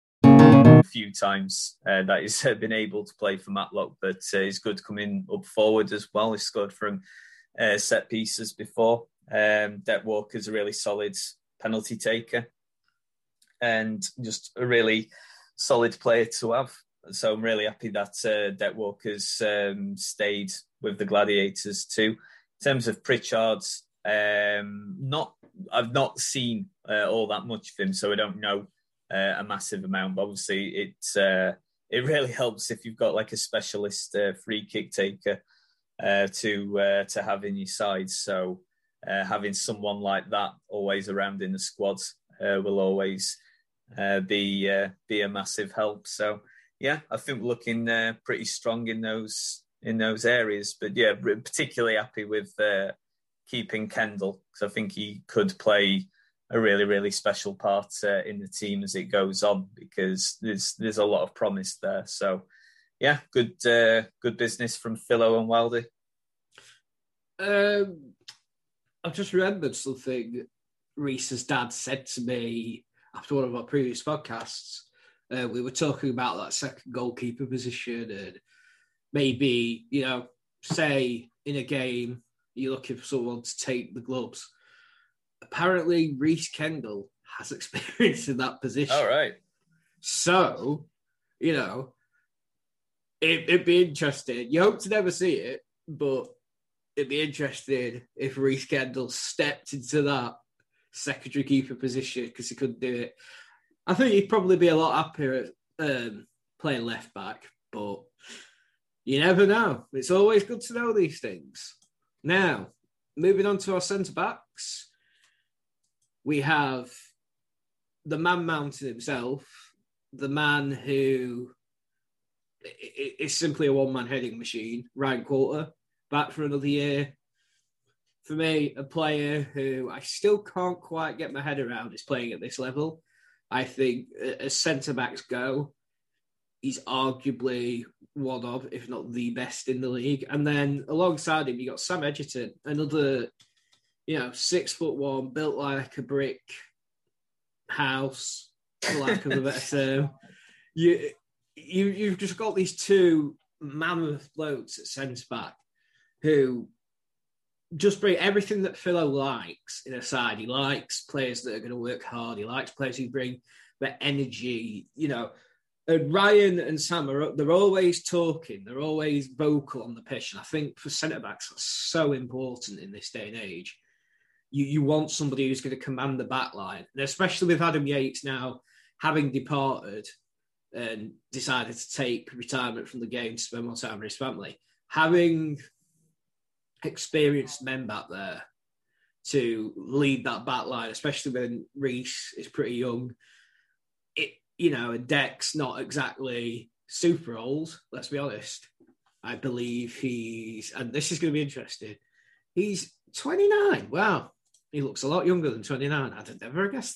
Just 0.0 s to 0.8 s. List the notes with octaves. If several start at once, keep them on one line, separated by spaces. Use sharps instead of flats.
C#3 A#3
D#3
C#3
B2 D#3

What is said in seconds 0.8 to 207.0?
few times uh, that he's been able to play for Matlock. But he's good coming up forward as well. He scored from uh, set pieces before. Um, Deck Walker's a really solid penalty taker and just a really solid player to have. So I'm really happy that uh, Deck Walker's um, stayed with the Gladiators too. In terms of Pritchard's, um, not I've not seen uh, all that much of him, so I don't know uh, a massive amount. But obviously, it uh, it really helps if you've got like a specialist uh, free kick taker uh, to uh, to have in your side. So having someone like that always around in the squad will always be be a massive help. So yeah, I think looking pretty strong in those in those areas. But yeah, particularly happy with keeping Kendall because I think he could play a really really special part uh, in the team as it goes on because there's there's a lot of promise there. So yeah, good uh, good business from Philo and Wildy. Um, I've just remembered something Reece's dad said to me after one of our previous podcasts. Uh, we were talking about that second goalkeeper position and maybe you know say in a game you're looking for someone to take the gloves. Apparently, Reece Kendall has experience in that position. All right. So, you know, it, would be interesting. You hope to never see it, but it'd be interesting if Reece Kendall stepped into that secondary keeper position because he couldn't do it. I think he'd probably be a lot happier at um, playing left back, but you never know. It's always good to know these things. Now, moving on to our centre backs, we have the man mountain himself, the man who is simply a one man heading machine, Ryan Qualter, back for another year. For me, a player who I still can't quite get my head around is playing at this level. I think as centre backs go, he's arguably one of, if not the best in the league. And then alongside him, you got Sam Egerton, another, you know, six foot one, built like a brick house, for lack of a better term. You, you, you've just got these two mammoth blokes at centre back who just bring everything that Philo likes in a side. He likes players that are going to work hard. He likes players who bring the energy. You know, and Ryan and Sam are they're always talking, they're always vocal on the pitch. And I think for centre backs, that's so important in this day and age. You you want somebody who's going to command the back line, and especially with Adam Yates now having departed and decided to take retirement from the game to spend more time with his family, having experienced men back there to lead that back line, especially when Reece is pretty young it you know, and Deck's not exactly super old, let's be honest. I believe he's, and this is going to be interesting, he's 29. Wow. He looks a lot younger than 29. I'd have never guessed